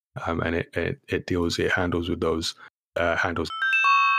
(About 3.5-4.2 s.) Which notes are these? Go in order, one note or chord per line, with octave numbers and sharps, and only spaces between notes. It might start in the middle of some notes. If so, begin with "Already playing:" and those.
Already playing: E6
G6
E7
C#6